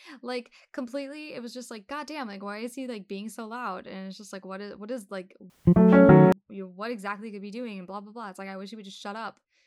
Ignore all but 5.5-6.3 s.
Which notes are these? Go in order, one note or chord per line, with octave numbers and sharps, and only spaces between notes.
F3
F#3 A3
C#4
D#3 F#3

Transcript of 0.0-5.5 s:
like completely it was just like god damn like why is he like being so loud? And it's just like what is what is like